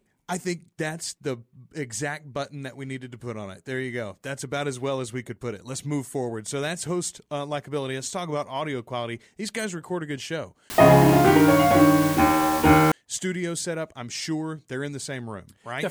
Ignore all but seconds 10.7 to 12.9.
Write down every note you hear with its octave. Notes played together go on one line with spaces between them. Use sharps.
C#2 C#3 F3 D#5
G#4
D#4
F4
G2 D#3 G4
A#4
C#5
F5
G2 D#3 C#5
D#2 D#3
D#2 D#3 A#4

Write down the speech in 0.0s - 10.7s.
I think that's the exact button that we needed to put on it. There you go. That's about as well as we could put it. Let's move forward. So that's host uh, likability. Let's talk about audio quality. These guys record a good show.